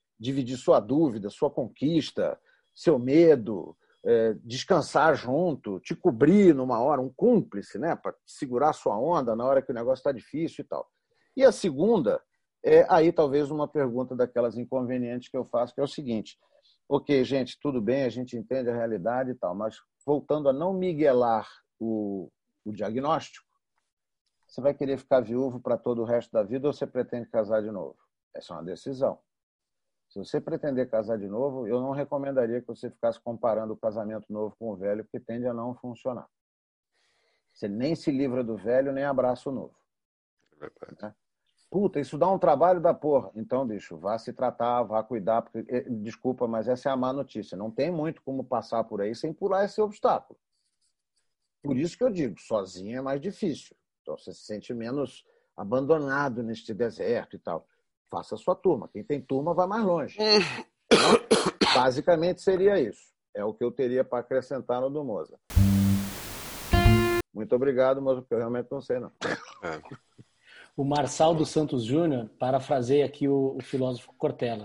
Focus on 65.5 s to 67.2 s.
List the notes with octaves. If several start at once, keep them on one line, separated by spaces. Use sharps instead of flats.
G2
G2 F4
A2